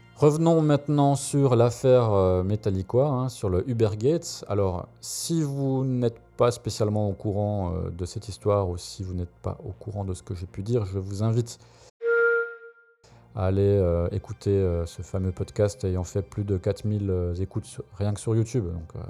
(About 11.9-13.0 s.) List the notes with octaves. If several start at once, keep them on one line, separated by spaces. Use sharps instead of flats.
A#4